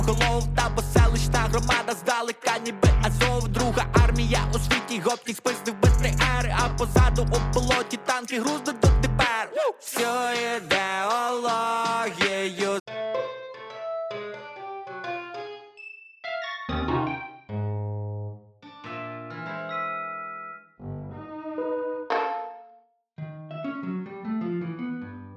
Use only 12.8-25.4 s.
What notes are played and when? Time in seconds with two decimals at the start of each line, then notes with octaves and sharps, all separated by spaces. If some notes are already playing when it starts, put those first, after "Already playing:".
12.87 A3
13.14 C5
13.54 A3
13.70 E5
14.11 G#3
14.34 D4
14.56 G4
14.87 F#3
15.04 F4
15.34 G#4
15.77 E7
16.24 E5 F5 F6
16.42 C#6 A6 A#6
16.69 D#2 D#3 C4 C#4 D#6 A6
16.88 C3 D#3 C#4 D#4 F4 F#4
17.07 G5
17.49 G#2
18.62 D4
18.84 A#2 F4 E5
19.30 E3 F6
19.46 G#3 E4 C5
19.69 E6 B6 D#7
20.79 G1
21.13 D#4
21.58 B4
22.10 A#3 A4
23.18 D#3
23.51 E5
23.64 C#4
23.83 F#3
24.06 G3
24.25 A3
24.41 F3
24.61 E3
24.79 B3
25.01 G2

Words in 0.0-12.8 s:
голов та бо селищна громада здалека, ніби Азов. Друга армія у світі гопнік спиздив БТР, а позаду у болоті танки груздуть до тепер. Все ідеологією